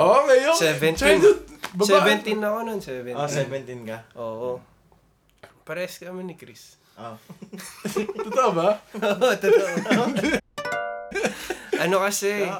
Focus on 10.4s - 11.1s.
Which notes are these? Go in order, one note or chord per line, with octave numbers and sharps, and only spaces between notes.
D5
B4
F5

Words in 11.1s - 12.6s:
ano kasi,